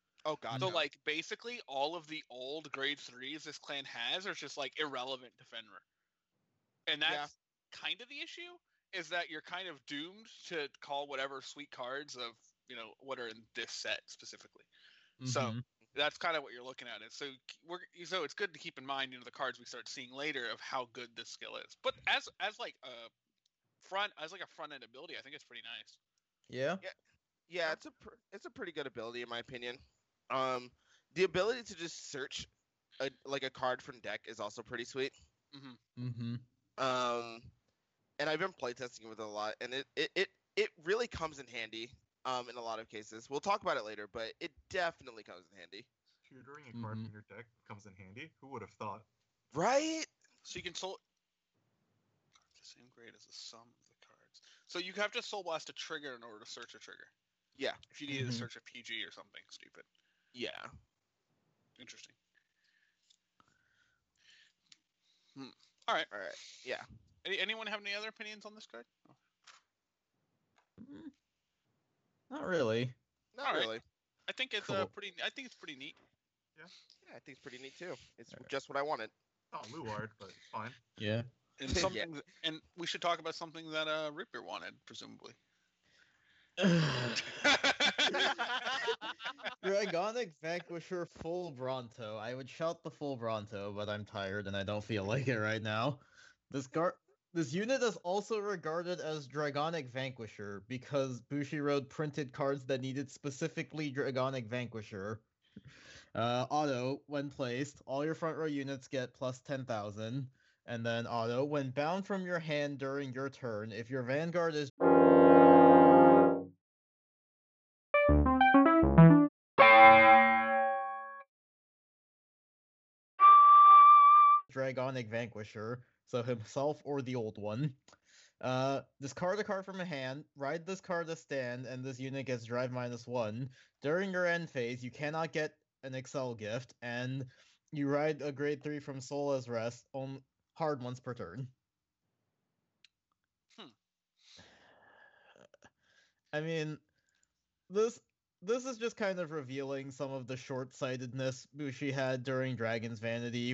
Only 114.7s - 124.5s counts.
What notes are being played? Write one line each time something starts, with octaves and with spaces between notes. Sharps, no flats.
G2 D#3 F3 C#4
D5
D2
C4
G5
C#4
E4
C#2
E3
D4
C#5 G5
D6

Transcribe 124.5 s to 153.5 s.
Dragonic Vanquisher, so himself or the old one, uh, discard a card from a hand, ride this card to stand, and this unit gets drive minus one. During your end phase, you cannot get an Excel gift, and you ride a grade three from Soul as rest on hard once per turn. Hmm. I mean, this this is just kind of revealing some of the short-sightedness Bushi had during Dragon's Vanity,